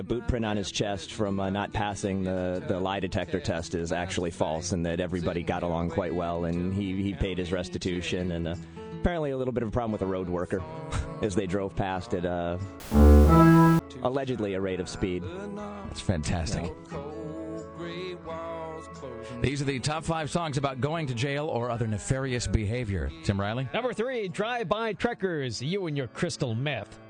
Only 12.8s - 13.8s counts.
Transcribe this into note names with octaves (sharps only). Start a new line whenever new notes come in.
D2
E3 E4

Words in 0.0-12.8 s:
uh, boot print on his chest from uh, not passing the, the lie detector test is actually false, and that everybody got along quite well, and he, he paid his restitution, and uh, apparently a little bit of a problem with a road worker as they drove past at uh,